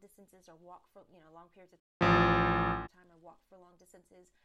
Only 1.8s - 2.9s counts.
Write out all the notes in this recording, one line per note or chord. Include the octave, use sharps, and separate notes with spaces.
A1 F3